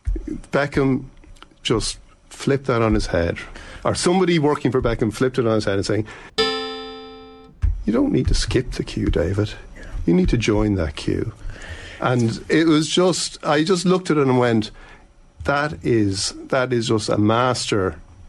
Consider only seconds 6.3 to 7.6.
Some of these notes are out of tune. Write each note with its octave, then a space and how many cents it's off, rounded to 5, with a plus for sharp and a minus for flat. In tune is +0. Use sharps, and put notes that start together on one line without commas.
C4 +0 A4 +0